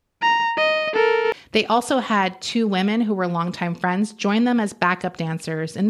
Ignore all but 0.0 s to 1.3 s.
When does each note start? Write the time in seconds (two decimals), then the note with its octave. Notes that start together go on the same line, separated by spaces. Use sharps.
0.22 A#5
0.57 D#5
0.93 A4 A#4